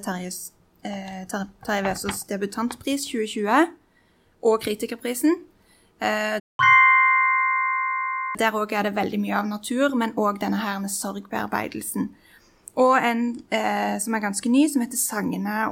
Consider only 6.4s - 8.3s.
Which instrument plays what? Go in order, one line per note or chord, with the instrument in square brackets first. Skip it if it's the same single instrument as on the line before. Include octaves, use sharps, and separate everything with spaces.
[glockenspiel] C6 C#6 F#6 G6 A#6 C7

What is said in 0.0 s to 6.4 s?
Terje Vesaas debutantpris 2020, og Kritikerprisen. Eh,